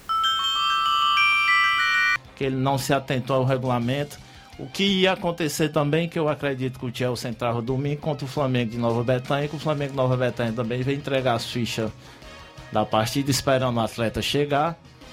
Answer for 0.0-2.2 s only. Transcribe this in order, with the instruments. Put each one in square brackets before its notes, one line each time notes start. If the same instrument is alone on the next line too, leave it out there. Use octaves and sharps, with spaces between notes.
[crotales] E6
G6 G7
C#6 G7
D6
G7
G6
D6 F#7
D6 F#7
G6 D7
D6
D6 B6
G6
F#6 A#6
F#6 A#6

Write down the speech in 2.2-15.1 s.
que ele não se atentou ao regulamento. O que ia acontecer também, que eu acredito que o Chelsea entrava domingo contra o Flamengo de Nova Betânia, que o Flamengo de Nova Betânia também vai entregar as fichas da partida, esperando o atleta chegar